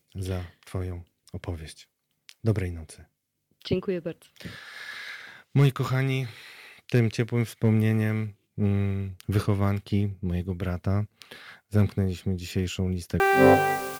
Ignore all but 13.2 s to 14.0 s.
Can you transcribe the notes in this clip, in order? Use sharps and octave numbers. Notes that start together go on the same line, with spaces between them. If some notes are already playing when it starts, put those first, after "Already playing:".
Already playing: G4
G2 D3 G3 C4